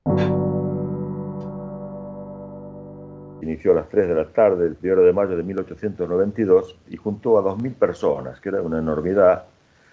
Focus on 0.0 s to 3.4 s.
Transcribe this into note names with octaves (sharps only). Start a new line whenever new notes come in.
G1 G2 F#3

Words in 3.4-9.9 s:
inició a las 3 de la tarde, el 1 de mayo de 1892, y juntó a 2.000 personas, que era una enormidad